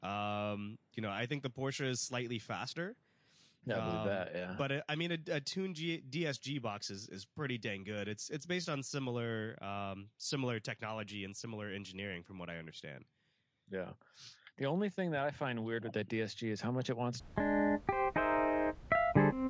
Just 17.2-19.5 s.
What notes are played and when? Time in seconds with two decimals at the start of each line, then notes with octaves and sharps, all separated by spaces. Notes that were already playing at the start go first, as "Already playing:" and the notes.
17.38 G#3 D4
17.89 G4 C5
18.16 D#4 G#4 A#4 C5 E5
18.92 E5 F5
19.15 D3 G3 G#4 A4 C5
19.32 C4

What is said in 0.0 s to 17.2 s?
Um, you know, I think the Porsche is slightly faster, Yeah, I Um, that. Yeah, but it, I mean, a, a tuned G, DSG box is, is pretty dang good. It's it's based on similar um, similar technology and similar engineering, from what I understand. yeah. The only thing that I find weird with that DSG is how much it wants